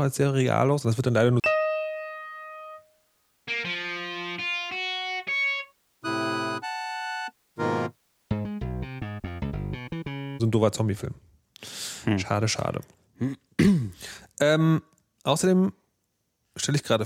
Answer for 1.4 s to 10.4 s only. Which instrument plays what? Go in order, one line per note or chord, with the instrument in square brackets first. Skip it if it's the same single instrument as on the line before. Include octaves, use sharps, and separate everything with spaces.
[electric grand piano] D#5 E7
[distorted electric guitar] A#3
F3
F4
F#4
C#5
[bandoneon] A2 C3 E4 D#6 F#6
F#5 A5 F#6
G#2 B2 D#3 A#3 F4 A#4
[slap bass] G#2
G#3
B1
C3
G#2
F2
C#2
G1
B2
E3
C#3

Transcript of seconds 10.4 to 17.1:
so ein doofer Zombie-Film. Schade, schade. ähm, außerdem stelle ich gerade